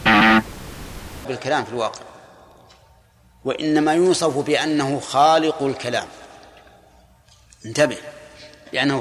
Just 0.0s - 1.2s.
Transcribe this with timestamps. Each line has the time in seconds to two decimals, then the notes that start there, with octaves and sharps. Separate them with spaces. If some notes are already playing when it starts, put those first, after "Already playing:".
0.06 A2
0.14 G#2
0.21 A2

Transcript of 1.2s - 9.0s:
بالكلام في الواقع وإنما يوصف بأنه خالق الكلام. انتبه بأنه